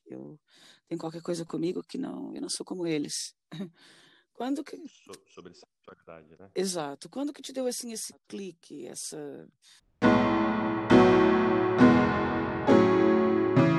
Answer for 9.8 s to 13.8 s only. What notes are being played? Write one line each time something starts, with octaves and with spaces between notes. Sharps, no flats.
B1 A2 G#3 B3
B1 A2 F#3 B3 F#4
F#1 E2 B2 G#3 B3
A2 F#3 C#4 G#4
C#3 E3